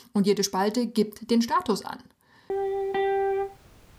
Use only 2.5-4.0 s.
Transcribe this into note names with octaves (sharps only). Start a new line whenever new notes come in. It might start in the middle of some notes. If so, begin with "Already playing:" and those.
Already playing: G4
G4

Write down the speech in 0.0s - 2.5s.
und jede Spalte gibt den Status an.